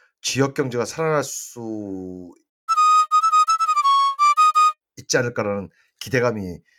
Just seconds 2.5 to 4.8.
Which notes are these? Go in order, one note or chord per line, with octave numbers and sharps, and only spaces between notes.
E6
D#6
D#6
E6
D#6
E6
E6
D#6
D6
C#6
D6
D#6
D#6